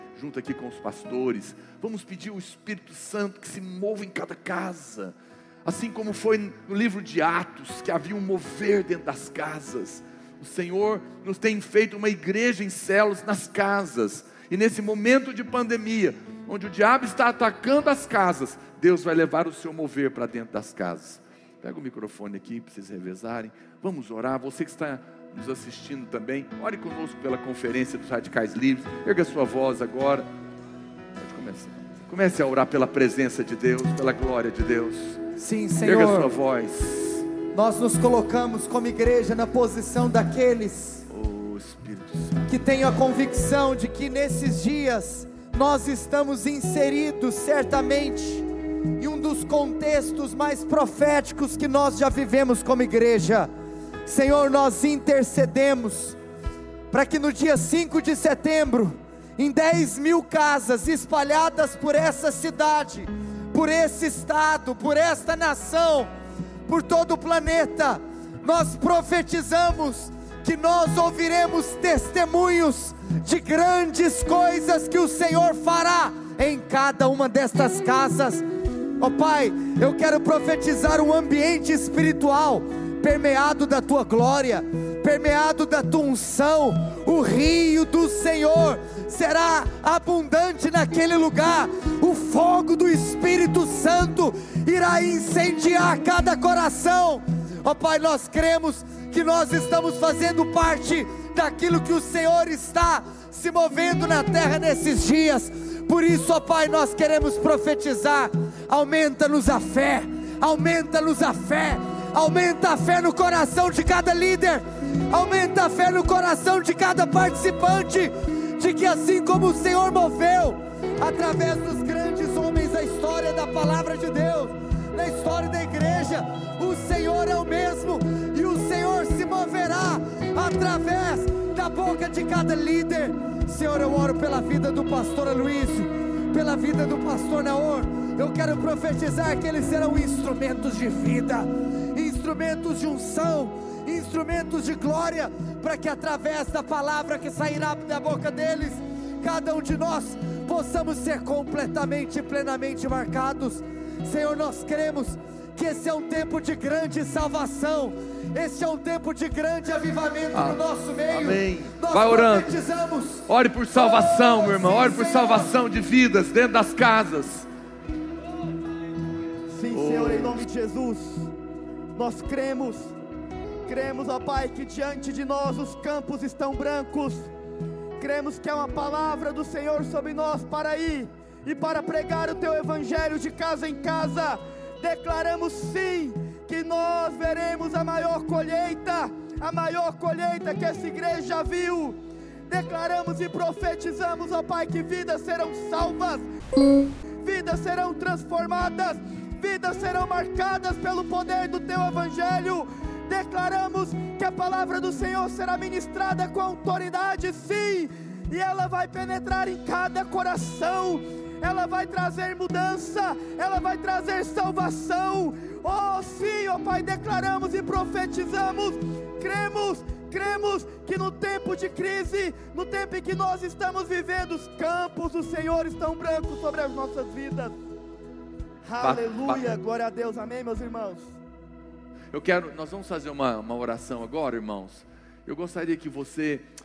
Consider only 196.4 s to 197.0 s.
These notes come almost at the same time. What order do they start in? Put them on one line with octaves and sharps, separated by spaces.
C5 C#4 C#5